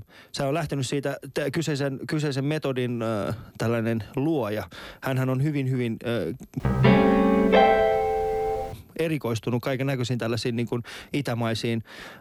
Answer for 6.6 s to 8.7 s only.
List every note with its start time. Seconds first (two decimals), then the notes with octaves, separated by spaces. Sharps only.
6.65 C2
6.84 G3 A3 C4 C#4
7.53 A4 C5 D5 E5 G5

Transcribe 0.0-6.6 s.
se on lähtenyt siitä te, kyseisen, kyseisen metodin äh, tällainen luoja. Hänhän on hyvin, hyvin äh,